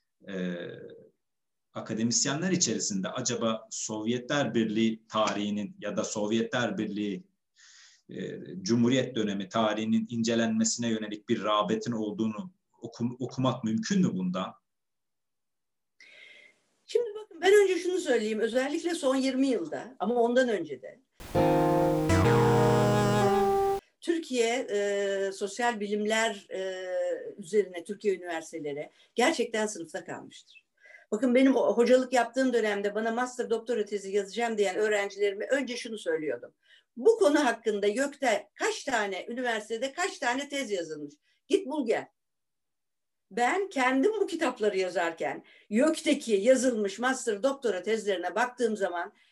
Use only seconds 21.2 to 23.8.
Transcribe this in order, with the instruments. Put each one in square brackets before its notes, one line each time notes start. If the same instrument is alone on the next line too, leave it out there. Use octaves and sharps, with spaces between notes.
[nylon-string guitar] D#3 C4 D#4 [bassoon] F3
[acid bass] F#2 [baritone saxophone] E4
[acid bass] B2 [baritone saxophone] G#3 [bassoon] A#4
[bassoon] G4